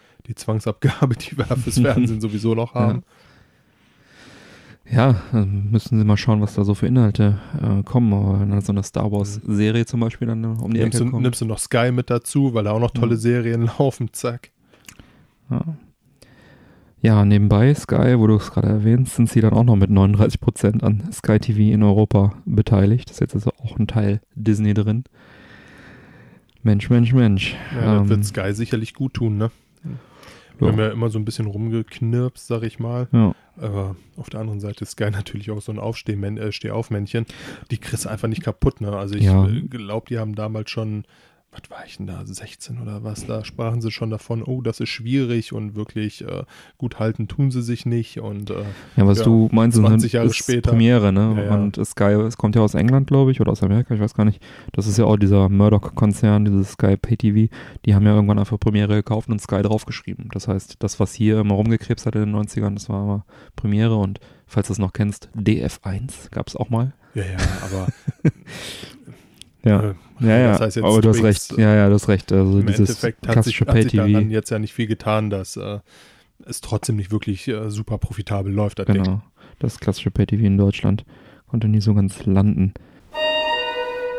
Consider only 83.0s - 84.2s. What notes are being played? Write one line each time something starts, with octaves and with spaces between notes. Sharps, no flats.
D#5 A#5
B4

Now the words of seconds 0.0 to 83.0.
die Zwangsabgabe, die wir fürs Fernsehen sowieso noch haben. ja, dann müssen sie mal schauen, was da so für Inhalte äh, kommen. Aber wenn dann so eine Star Wars-Serie zum Beispiel dann um die Nimmst Ecke du, kommt. nimmst du noch Sky mit dazu, weil da auch noch tolle Ja. Serien laufen, zack. Ja. ja, nebenbei Sky, wo du es gerade erwähnst, sind sie dann auch noch mit 39% an Sky TV in Europa beteiligt. Das ist jetzt also auch ein Teil Disney drin. Mensch, Mensch, Mensch. Ja, das Ähm, wird Sky sicherlich gut tun, ne? Wir haben ja immer so ein bisschen rumgeknirpst, sag ich mal. ja. Aber auf der anderen Seite ist Sky natürlich auch so ein Aufstehmän äh, Stehaufmännchen. Die kriegst einfach nicht kaputt, ne? Also ich Ja. glaube, die haben damals schon, was war ich denn da, 16 oder was, da sprachen sie schon davon, oh, das ist schwierig und wirklich äh, gut halten tun sie sich nicht und äh, Ja, was Ja, du meinst, 20 Jahre ist später. Premiere, ne? Ja, ja. Und Sky, es kommt ja aus England, glaube ich, oder aus Amerika, ich weiß gar nicht. Das ist ja auch dieser Murdoch-Konzern, dieses Sky Pay TV. Die haben ja irgendwann einfach Premiere gekauft und Sky draufgeschrieben. Das heißt, das, was hier immer rumgekrebst hat in den 90ern, das war immer Premiere und falls du es noch kennst, DF1 gab es auch mal. ja, ja, aber Ja, äh, ja, ja. das heißt jetzt aber du hast recht. Ja, ja, du hast recht. Also im dieses Endeffekt hat sich, hat sich daran jetzt ja nicht viel getan, dass äh, es trotzdem nicht wirklich äh, super profitabel läuft, das Ding. Genau. Das klassische Pay TV in Deutschland konnte nie so ganz landen.